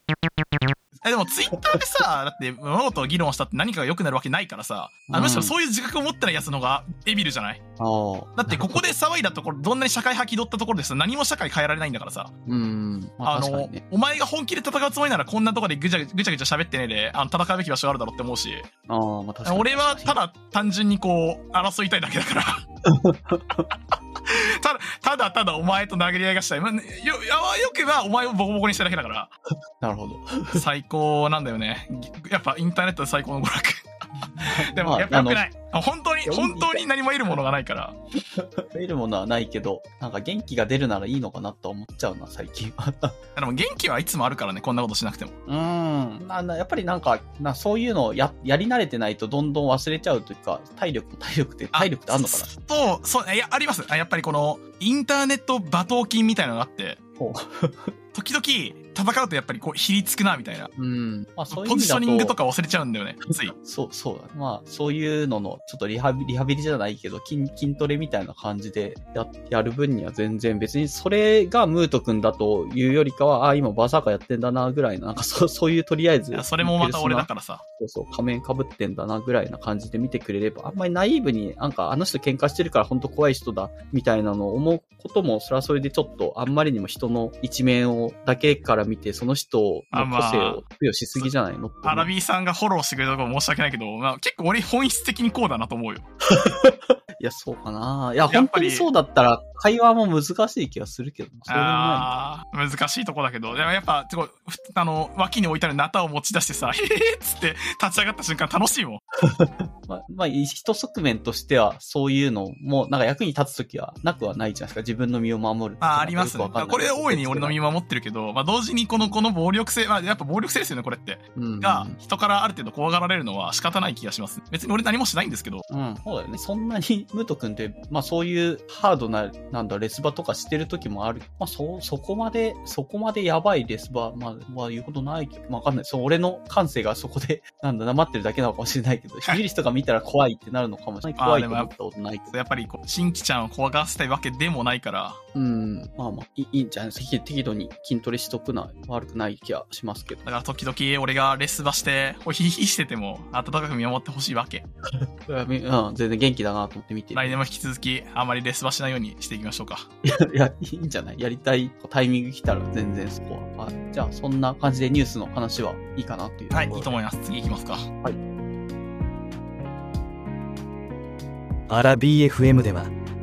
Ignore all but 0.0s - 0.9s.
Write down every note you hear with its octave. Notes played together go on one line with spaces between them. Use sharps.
D#3
E3
D#3
D3
C3
C#3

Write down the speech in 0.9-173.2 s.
え、でもツイッターでさ、 だって物事を議論したって何かが良くなるわけないからさ、あむしろそういう自覚を持ってない奴の方がエビルじゃない？ああ。だってここで騒いだところ、どんなに社会派気取ったところでさ、何も社会変えられないんだからさ。うん。まああの、ね。お前が本気で戦うつもりならこんなところでぐちゃぐちゃぐちゃ喋ってねえで、あの、戦うべき場所があるだろうって思うし、ああ、まあ確かに。俺はただ単純にこう、争いたいだけだから。ただ、ただただお前と殴り合いがしたい。まあねよ、やわよくばお前をボコボコにしただけだから。なるほど。最高なんだよね。やっぱインターネットで最高の娯楽。でも、まあやっぱ良くない。本当に、本当に何も得るものがないから。得るものはないけど、なんか元気が出るならいいのかなと思っちゃうな、最近は。でも元気はいつもあるからね、こんなことしなくても。うん。ななやっぱりなんか、なそういうのをや、やり慣れてないとどんどん忘れちゃうというか、体力、体力って、体力ってあんのかな？そう、そう、いや、あります。あやっぱりこの、インターネット馬頭筋みたいなのがあって、時々、戦うとやっぱりこう、ひりつくな、みたいな。うん。まあそういう意ポジショニングとか忘れちゃうんだよね、つい。そう、そうだ。まあ、そういうのの、ちょっとリハビリ、リハビリじゃないけど、筋、筋トレみたいな感じでや、やる分には全然別に、それがムート君だというよりかは、あ、今バサカやってんだな、ぐらいな、なんかそう、そういうとりあえず。いや、それもまた俺だからさ。そうそう、仮面被ってんだな、ぐらいな感じで見てくれれば、あんまりナイーブになんか、あの人喧嘩してるから本当怖い人だ、みたいなのを思うことも、それはそれでちょっと、あんまりにも人の一面を、だけから見て、その人のあまあ個性を付与しすぎじゃないのって思うアラビーさんがフォローしてくれたとこ申し訳ないけど、まあ、結構俺本質的にこうだなと思うよ。いや、そうかな。いや、本当にそうだったら、会話も難しい気がするけど、そうでもな難しいとこだけど、でもやっぱ、あの、脇に置いてあるナタを持ち出してさ、 へへへっつって立ち上がった瞬間楽しいもん。い。まあ、まあ、一側面としては、そういうのも、なんか役に立つときはなくはないじゃないですか。自分の身を守る。ああ、ありますね。これ大いに俺の身守ってるけど、まあ同時にこの、この暴力性、まあやっぱ暴力性ですよね、これって。うん。が、人からある程度怖がられるのは仕方ない気がします。別に俺何もしないんですけど、うん、そうだよね。そんなに、ムート君って、まあそういうハードな、なんだ、レスバとかしてる時もある。まあそ、そこまで、そこまでやばいレスバ、まあ、まあ言うことないけど、まあわかんない。そう、俺の感性がそこで、なんだ、黙ってるだけなのかもしれないけど、見る人が見たら怖いってなるのかもしれない。怖いと思ったことないけど。やっぱりこう、新規ちゃんを怖がらせたいわけでもないから、うん、まあまあ、いいんじゃない適適度に筋トレしとくな、悪くない気がしますけど。だから時々俺がレスバして、ほひひしてても、温かく見守ってほしいわけ。うん、全然元気だなと思って見てる。来年も引き続き、あまりレスバしないようにしていきましょうか。いや、いや、いいんじゃない？やりたいタイミング来たら全然そこは。はい。じゃあ、そんな感じでニュースの話はいいかなっていうはい、で。いいと思います。次行きますか？アラ BFM では